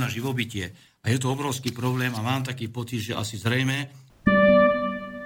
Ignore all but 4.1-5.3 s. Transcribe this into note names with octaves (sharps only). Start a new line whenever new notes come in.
G3 D5
B3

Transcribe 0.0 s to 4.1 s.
na živobytie. A je to obrovský problém a mám taký pocit, že asi zrejme